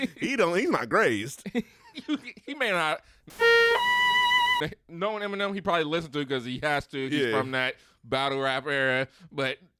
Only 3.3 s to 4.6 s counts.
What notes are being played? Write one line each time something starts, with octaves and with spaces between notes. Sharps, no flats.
A#4
B5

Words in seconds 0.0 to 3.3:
he don't. He's not grazed. he may not